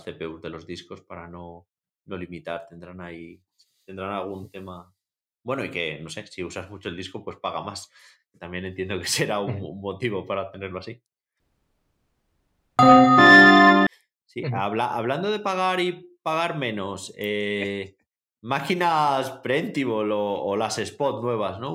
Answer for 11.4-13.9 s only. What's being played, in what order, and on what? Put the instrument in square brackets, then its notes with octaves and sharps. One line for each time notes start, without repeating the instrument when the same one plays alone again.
[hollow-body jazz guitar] C3 C4 [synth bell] F#5 D#6
[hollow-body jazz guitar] G3 D4 [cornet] F4 [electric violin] A6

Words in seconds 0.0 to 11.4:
CPUs de los discos para no, no limitar. Tendrán ahí tendrán algún tema. Bueno, y que, no sé, si usas mucho el disco, pues paga más. También entiendo que será un, motivo para tenerlo así.